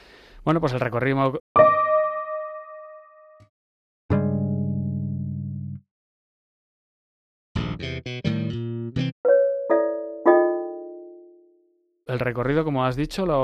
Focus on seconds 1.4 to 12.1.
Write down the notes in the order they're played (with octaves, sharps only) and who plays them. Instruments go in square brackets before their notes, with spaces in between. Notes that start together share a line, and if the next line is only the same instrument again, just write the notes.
[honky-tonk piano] D#5 D6
[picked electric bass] G2 C#3 G3 G#3
[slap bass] D#1 A#1 G#2
E2 C3
B2
A2 D#3 G3
A#2
C3 E3 F3 C4
[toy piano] B4 C#5
E4 A4 D5 E5
D#4 F4 G#4 A4 D#5 G5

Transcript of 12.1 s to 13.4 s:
el recorrido, como has dicho, lo